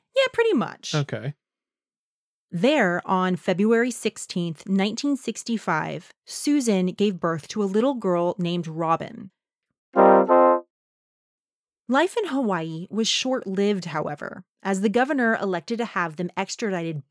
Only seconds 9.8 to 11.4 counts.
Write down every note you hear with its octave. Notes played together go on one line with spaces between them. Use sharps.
G3 C4 F4 A#4 D#5
C4 F4 A4 C5 D#5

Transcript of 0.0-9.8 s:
yeah, pretty much. Okay. There, on February 16th, 1965, Susan gave birth to a little girl named Robin.